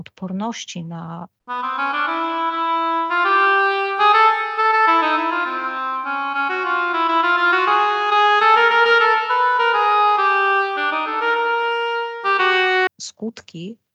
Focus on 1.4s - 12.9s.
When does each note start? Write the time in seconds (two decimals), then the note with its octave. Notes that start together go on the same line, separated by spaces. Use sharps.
1.49 B3
1.63 C4
1.78 C#4
1.93 D4
2.08 E4
2.51 E4
3.10 F4
3.25 G4
3.99 G#4
4.14 A4
4.58 A4
4.73 A4
4.87 E4
5.02 D#4
5.17 E4
5.31 F4
5.46 C4
6.05 C#4
6.35 C#4
6.50 F#4
6.65 F4
6.94 E4
7.09 E4
7.23 F4
7.38 F4
7.53 F#4
7.67 G#4
8.11 G#4
8.41 A4
8.56 A#4
8.70 A#4
8.85 A#4
9.00 A4
9.30 B4
9.59 A#4
9.74 G#4
10.18 G4
10.77 D4
10.92 D#4
11.07 A4
11.21 A#4
11.36 A#4
12.24 G4
12.39 F#4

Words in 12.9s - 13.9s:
skutki